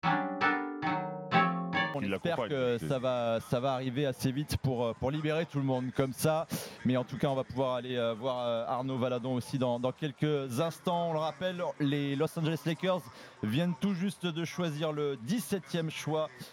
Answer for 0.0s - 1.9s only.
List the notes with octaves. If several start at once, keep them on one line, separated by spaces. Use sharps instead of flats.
F#3 G3 C#4 D4
B3 D4 G4 A4 A#4
D#3 F#3
F3 A3 C4 G4 C#5
D#3 C#5 D5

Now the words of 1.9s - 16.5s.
On espère que ça va, ça va arriver assez vite pour, pour libérer tout le monde comme ça. Mais en tout cas, on va pouvoir aller euh, voir euh, Arnaud Valadon aussi dans, dans quelques instants. On le rappelle, les Los Angeles Lakers viennent tout juste de choisir le 17e choix